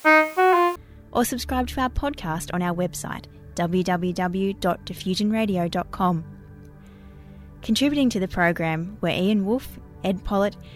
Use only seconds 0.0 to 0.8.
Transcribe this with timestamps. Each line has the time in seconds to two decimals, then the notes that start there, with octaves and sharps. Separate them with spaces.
0.05 D#4
0.38 F#4
0.54 F4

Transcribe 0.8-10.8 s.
Or subscribe to our podcast on our website, www.diffusionradio.com. Contributing to the program were Ian Wolfe, Ed Pollitt,